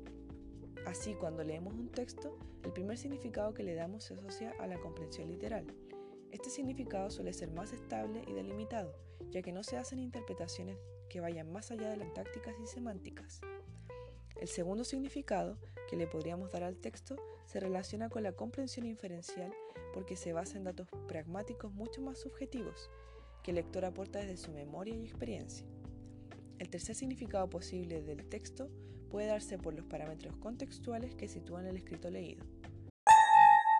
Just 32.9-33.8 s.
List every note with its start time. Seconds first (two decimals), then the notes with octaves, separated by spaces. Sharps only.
33.07 G#5 A5 A#6